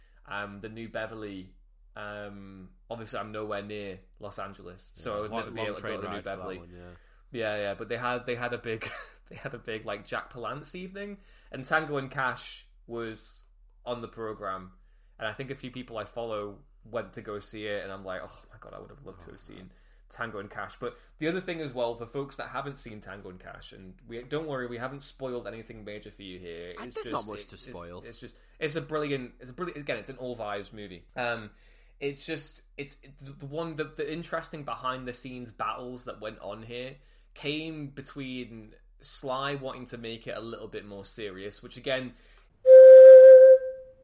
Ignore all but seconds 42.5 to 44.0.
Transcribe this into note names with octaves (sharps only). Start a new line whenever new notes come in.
C5